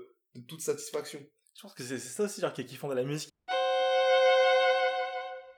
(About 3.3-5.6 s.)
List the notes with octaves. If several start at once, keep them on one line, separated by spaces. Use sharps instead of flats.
C5 F#5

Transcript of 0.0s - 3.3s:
de toute satisfaction. Je pense que c'est ça aussi genre, qui est kiffant dans la musique.